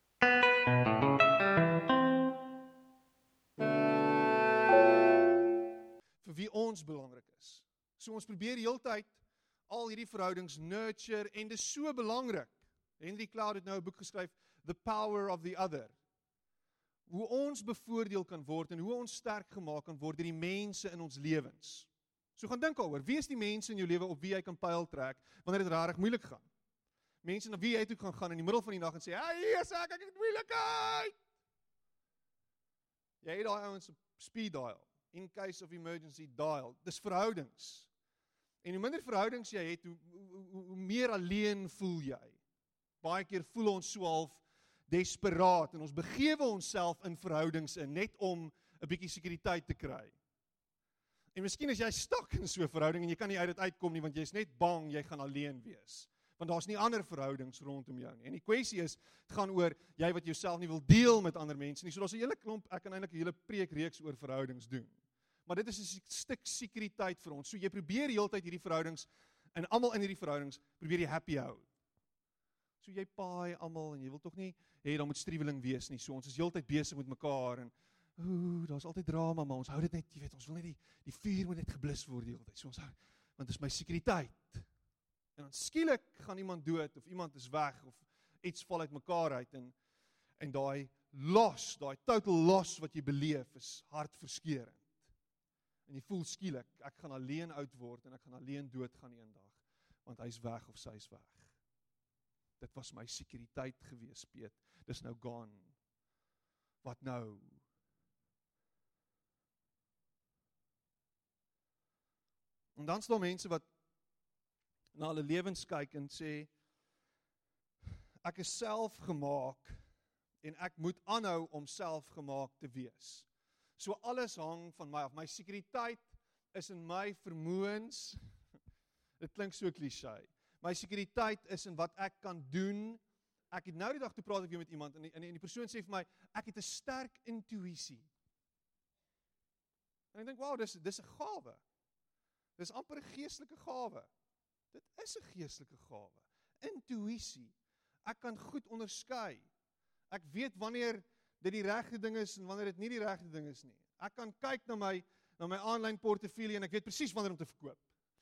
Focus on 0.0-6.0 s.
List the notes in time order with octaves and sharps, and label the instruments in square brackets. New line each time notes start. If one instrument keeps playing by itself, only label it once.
[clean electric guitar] B3
B4
B2
A2
C#3
E5
G3
E3
C4
[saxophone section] B2 A3 [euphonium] D3
[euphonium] F4 [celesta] C#5 G5